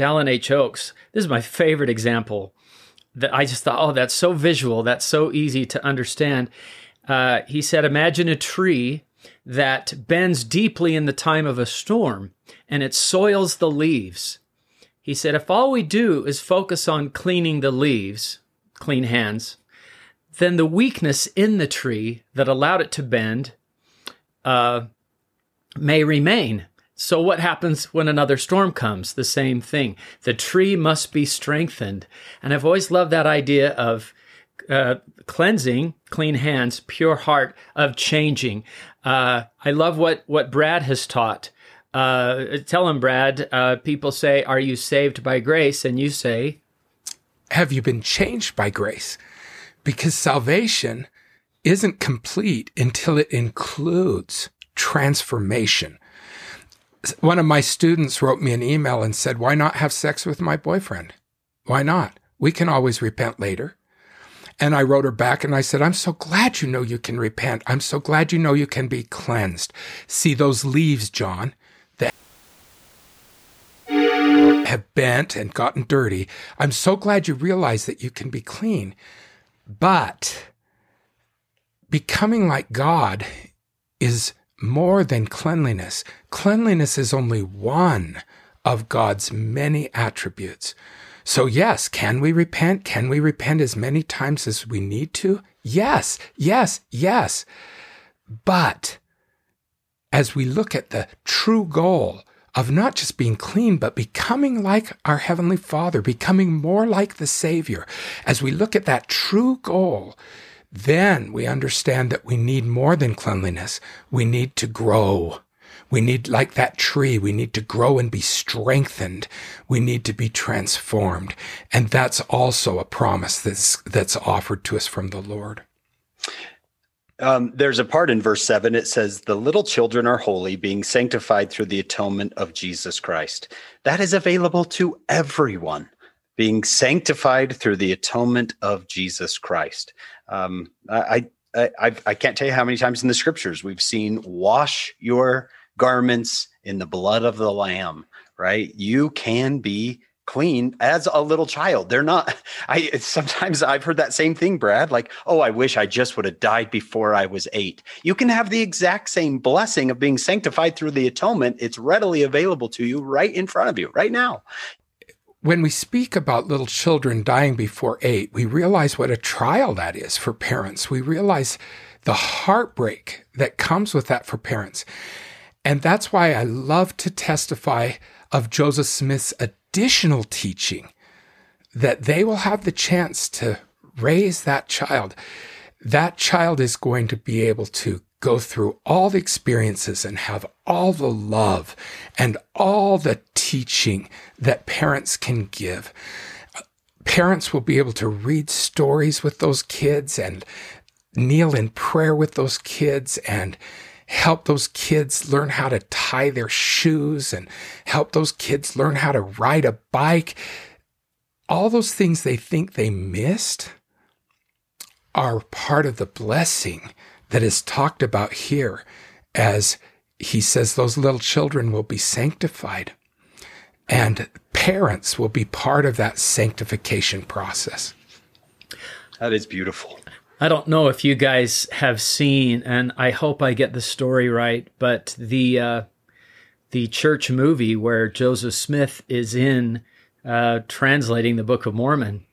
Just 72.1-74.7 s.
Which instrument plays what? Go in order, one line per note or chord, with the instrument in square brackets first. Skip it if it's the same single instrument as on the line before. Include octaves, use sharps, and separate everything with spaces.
[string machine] D4 G#4 A#4 F#5